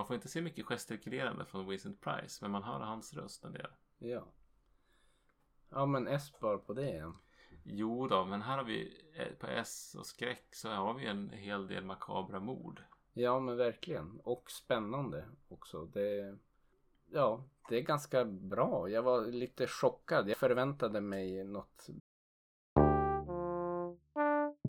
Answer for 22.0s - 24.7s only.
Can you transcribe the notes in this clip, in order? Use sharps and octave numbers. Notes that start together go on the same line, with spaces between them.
D2 G4
F3
D4